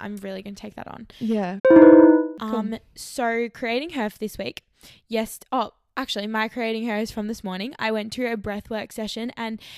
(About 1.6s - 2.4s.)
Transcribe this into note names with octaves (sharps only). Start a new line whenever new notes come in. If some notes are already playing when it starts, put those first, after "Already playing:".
C5
E4
D#4
B4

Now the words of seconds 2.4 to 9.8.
cool. Um, so creating her for this week. Yes. Oh, actually, my creating her is from this morning. I went to a breathwork session, and